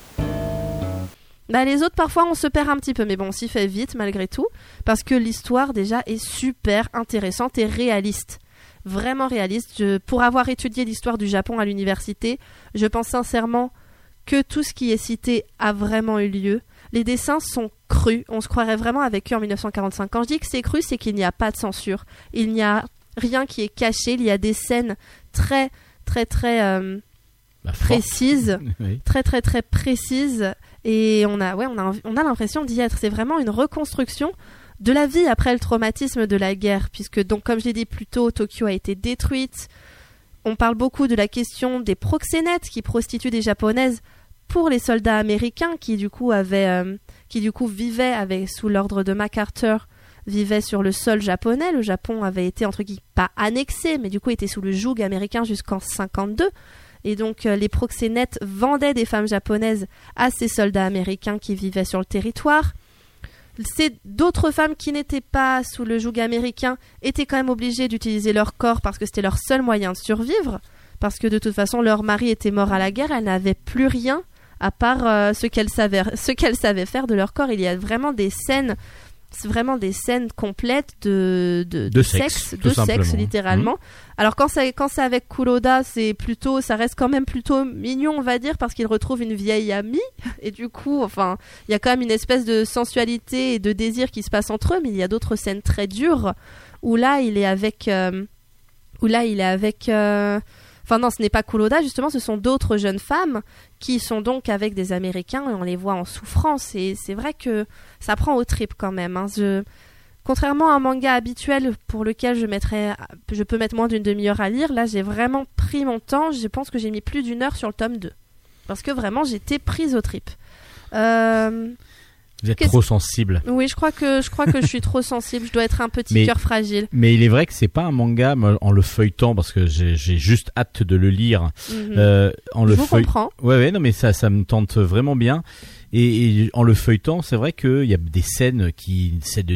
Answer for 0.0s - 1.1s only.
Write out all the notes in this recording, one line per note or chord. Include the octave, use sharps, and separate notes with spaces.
G#1 D2 D#3 A3 D4
F#2 F#3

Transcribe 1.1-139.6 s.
Bah les autres parfois on se perd un petit peu mais bon on s'y fait vite malgré tout parce que l'histoire déjà est super intéressante et réaliste vraiment réaliste. Pour avoir étudié l'histoire du Japon à l'université, je pense sincèrement que tout ce qui est cité a vraiment eu lieu. Les dessins sont crus, on se croirait vraiment avec eux en 1945. Quand je dis que c'est cru, c'est qu'il n'y a pas de censure. Il n'y a rien qui est caché, il y a des scènes très très très euh, Bah, Oui. très très très précise. Et on a ouais on a on a l'impression d'y être. C'est vraiment une reconstruction de la vie après le traumatisme de la guerre puisque donc comme je l'ai dit plus tôt Tokyo a été détruite. On parle beaucoup de la question des proxénètes qui prostituent des japonaises pour les soldats américains qui du coup avaient euh, qui du coup vivaient avec sous l'ordre de MacArthur vivaient sur le sol japonais le Japon avait été entre guillemets pas annexé mais du coup était sous le joug américain jusqu'en 52 et donc euh, les proxénètes vendaient des femmes japonaises à ces soldats américains qui vivaient sur le territoire. C'est d'autres femmes qui n'étaient pas sous le joug américain étaient quand même obligées d'utiliser leur corps parce que c'était leur seul moyen de survivre. Parce que de toute façon leur mari était mort à la guerre, elles n'avaient plus rien à part euh, ce qu'elles savaient, savaient faire de leur corps. Il y a vraiment des scènes, vraiment des scènes complètes de, de, De sexe, de sexe simplement. Mmh. littéralement. Alors quand c'est quand c'est avec Kuroda, c'est plutôt ça reste quand même plutôt mignon, on va dire parce qu'il retrouve une vieille amie et du coup, enfin, il y a quand même une espèce de sensualité et de désir qui se passe entre eux, mais il y a d'autres scènes très dures où là, il est avec euh, où là, il est avec euh, Enfin non, ce n'est pas Kuroda, justement, ce sont d'autres jeunes femmes qui sont donc avec des Américains et on les voit en souffrance. Et c'est vrai que ça prend au trip quand même. hein. Je- Contrairement à un manga habituel pour lequel je mettrais, je peux mettre moins d'une demi-heure à lire, là j'ai vraiment pris mon temps. Je pense que j'ai mis plus d'une heure sur le tome 2. Parce que vraiment j'étais prise au trip. Euh, Vous êtes trop sensible. oui, je crois que je crois que je suis trop sensible. Je dois être un petit cœur fragile. Mais il est vrai que c'est pas un manga en le feuilletant parce que j'ai juste hâte de le lire. Mhm. Euh, en le je vous feuille- comprends. Ouais, ouais, non, mais ça, ça me tente vraiment bien. Et, et en le feuilletant, c'est vrai qu'il y a des scènes qui, scènes de